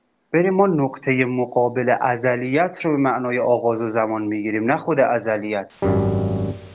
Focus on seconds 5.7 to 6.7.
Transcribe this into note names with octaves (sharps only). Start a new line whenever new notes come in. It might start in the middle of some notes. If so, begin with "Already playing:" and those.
G#1 F#2 G3